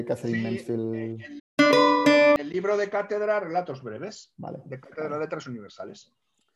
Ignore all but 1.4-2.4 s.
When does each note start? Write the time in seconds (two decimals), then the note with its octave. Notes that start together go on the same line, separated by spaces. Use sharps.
1.59 D4
1.73 B4
2.06 D4